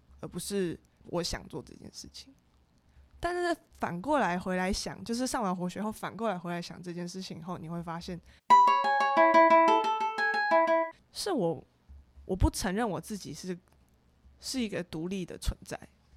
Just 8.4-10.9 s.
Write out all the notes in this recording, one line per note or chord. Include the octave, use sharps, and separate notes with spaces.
B5
C#5
G#5
C#5
E4
E4
E4
A4
A4
A4
G#5
G#5
E4
E4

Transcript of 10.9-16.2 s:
是我我不承认我自己是是一个独立的存在，